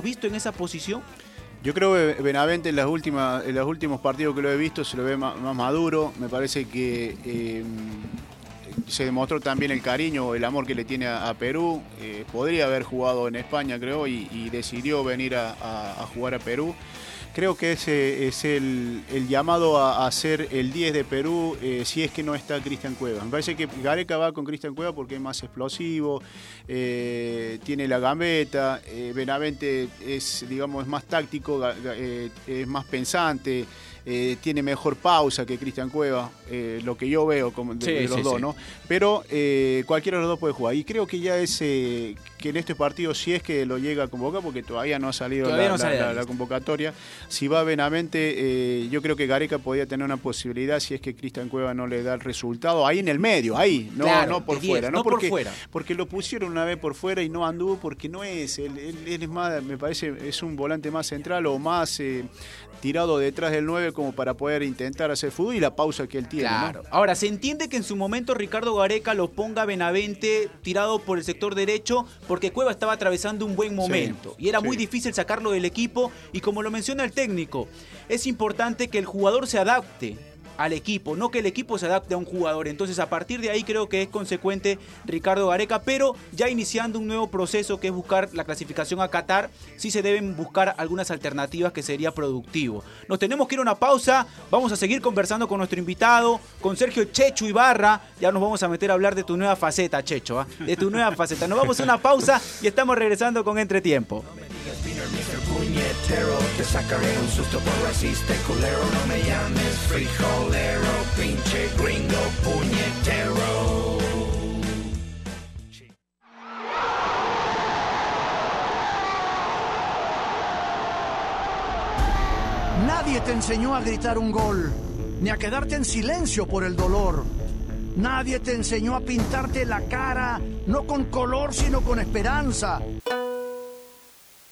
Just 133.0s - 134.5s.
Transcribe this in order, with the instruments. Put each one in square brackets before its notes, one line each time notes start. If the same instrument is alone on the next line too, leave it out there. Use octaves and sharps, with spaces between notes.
[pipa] B3 B4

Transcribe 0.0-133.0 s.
visto en esa posición? Yo creo que Benavente en, las últimas, en los últimos partidos que lo he visto se lo ve más, maduro. Me parece que eh, se demostró también el cariño, el amor que le tiene a, Perú. Eh, podría haber jugado en España, creo, y, decidió venir a, jugar a Perú. Creo que ese es el, llamado a, ser el 10 de Perú eh, si es que no está Cristian Cueva. Me parece que Gareca va con Cristian Cueva porque es más explosivo, eh, tiene la gambeta, Benavente es, digamos, es más táctico, es más pensante, eh, tiene mejor pausa que Cristian Cueva, eh, lo que yo veo como de, Sí, de los sí, dos, sí. ¿no? Pero eh, cualquiera de los dos puede jugar. Y creo que ya es, eh, que en este partido, si es que lo llega a convocar, porque todavía no ha salido la, no sale la- la la lista. convocatoria, si va Benavente, eh, yo creo que Gareca podría tener una posibilidad si es que Cristian Cueva no le da el resultado, ahí en el medio, ahí, no, Claro, no por fuera, no por porque, fuera. porque lo pusieron una vez por fuera y no anduvo porque no es, él, él- él es más, me parece, es un volante más central o más eh, tirado detrás del 9 como para poder intentar hacer fútbol y la pausa que él tiene. ¿no? Claro. Ahora, se entiende que en su momento Ricardo Gareca lo ponga Benavente tirado por el sector derecho porque Cueva estaba atravesando un buen momento y era muy difícil sacarlo del equipo y como lo menciona el técnico, es importante que el jugador se adapte al equipo, no que el equipo se adapte a un jugador. Entonces, a partir de ahí creo que es consecuente Ricardo Gareca, pero ya iniciando un nuevo proceso que es buscar la clasificación a Qatar, sí se deben buscar algunas alternativas que sería productivo. Nos tenemos que ir a una pausa, vamos a seguir conversando con nuestro invitado, con Sergio Checho Ibarra, ya nos vamos a meter a hablar de tu nueva faceta, Checho, ¿ah? de tu nueva faceta. Nos vamos a una pausa y estamos regresando con Entretiempo. Puñetero Te sacaré un susto por racista y culero No me llames frijolero Pinche gringo puñetero Nadie te enseñó a gritar un gol, ni a quedarte en silencio por el dolor. Nadie te enseñó a pintarte la cara, no con color, sino con esperanza,